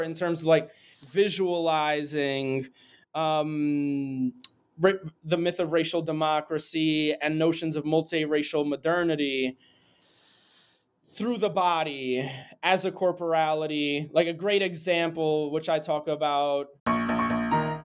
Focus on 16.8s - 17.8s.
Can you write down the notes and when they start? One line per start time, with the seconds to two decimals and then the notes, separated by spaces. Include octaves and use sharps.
16.86 A#1 C#6
17.09 A#1
17.19 C#6
17.30 A#1
17.51 D#3 A#5